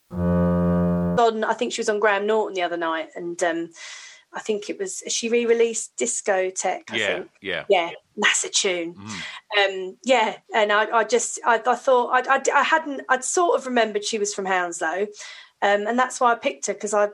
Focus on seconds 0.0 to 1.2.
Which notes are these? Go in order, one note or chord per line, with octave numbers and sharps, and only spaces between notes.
F2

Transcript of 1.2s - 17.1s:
on. I think she was on Graham Norton the other night, and um, I think it was she re-released Discotheque. I yeah, think. yeah. Yeah, that's a tune. Um, yeah, and I, I just I, I thought I, I, I hadn't I'd sort of remembered she was from Hounslow, um, and that's why I picked her because I,